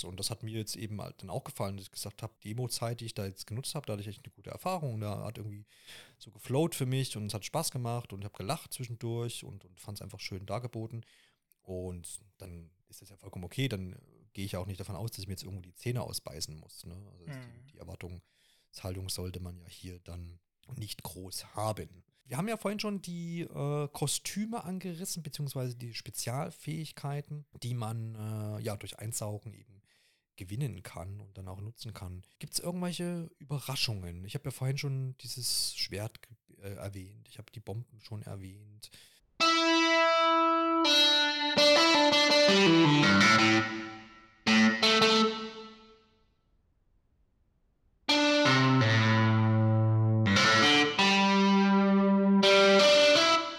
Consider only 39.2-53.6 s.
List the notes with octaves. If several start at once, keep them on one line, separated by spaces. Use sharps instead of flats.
E4
D4
D4
E4
D4
D4
D4
G3
E3
D3
G2
A2
A2
A2
A3
A3
D4
C3
A2
G2
C3
A2
D3
G3
G3
D4
E4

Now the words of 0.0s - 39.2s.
Und das hat mir jetzt eben halt dann auch gefallen, dass ich gesagt habe, Demo-Zeit, die ich da jetzt genutzt habe, da hatte ich echt eine gute Erfahrung. Da hat irgendwie so geflowt für mich und es hat Spaß gemacht und ich habe gelacht zwischendurch und, und fand es einfach schön dargeboten. Und dann ist das ja vollkommen okay. Dann gehe ich ja auch nicht davon aus, dass ich mir jetzt irgendwo die Zähne ausbeißen muss. Ne? Also mhm. die, die Erwartungshaltung sollte man ja hier dann nicht groß haben. Wir haben ja vorhin schon die äh, Kostüme angerissen, beziehungsweise die Spezialfähigkeiten, die man äh, ja durch Einsaugen eben gewinnen kann und dann auch nutzen kann. Gibt es irgendwelche Überraschungen? Ich habe ja vorhin schon dieses Schwert äh, erwähnt, ich habe die Bomben schon erwähnt.